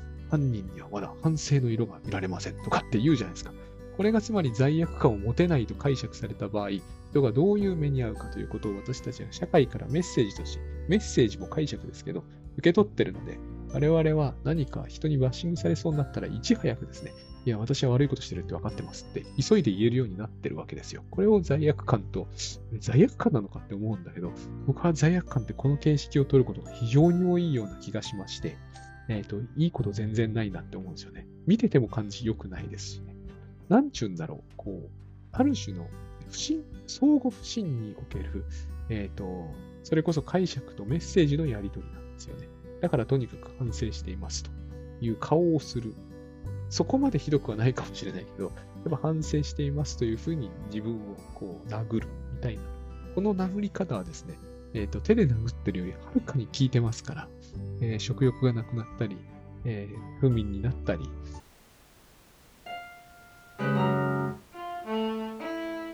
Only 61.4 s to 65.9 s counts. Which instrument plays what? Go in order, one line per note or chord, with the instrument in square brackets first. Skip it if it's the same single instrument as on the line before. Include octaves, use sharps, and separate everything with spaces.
[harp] F5
C#3 G#3 G4 B4 F#6
F#2 A#5 F6
[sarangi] F4
A3
E4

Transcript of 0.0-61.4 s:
犯人にはまだ反省の色が見られませんとかって言うじゃないですか。これがつまり罪悪感を持てないと解釈された場合、人がどういう目に遭うかということを私たちは社会からメッセージとして、メッセージも解釈ですけど、受け取ってるので、我々は何か人にバッシングされそうになったらいち早くですね、いや、私は悪いことしてるって分かってますって、急いで言えるようになってるわけですよ。これを罪悪感と、罪悪感なのかって思うんだけど、僕は罪悪感ってこの形式を取ることが非常に多いような気がしまして、えっ、ー、と、いいこと全然ないなって思うんですよね。見てても感じ良くないですしね。なんちゅうんだろう、こう、ある種の不信、相互不信における、えっ、ー、と、それこそ解釈とメッセージのやり取りなんですよね。だからとにかく反省していますという顔をする。そこまでひどくはないかもしれないけど、やっぱ反省していますというふうに自分をこう殴るみたいな。この殴り方はですね、えっ、ー、と、手で殴ってるよりはるかに効いてますから、えー、食欲がなくなったり、えー、不眠になったり、